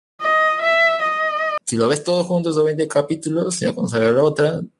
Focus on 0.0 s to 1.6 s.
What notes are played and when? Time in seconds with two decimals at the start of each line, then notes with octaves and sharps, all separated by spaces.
0.21 D#5
0.62 E5
1.03 D#5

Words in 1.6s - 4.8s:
si lo ves todo junto, esos 20 capítulos, ya cuando salga la otra,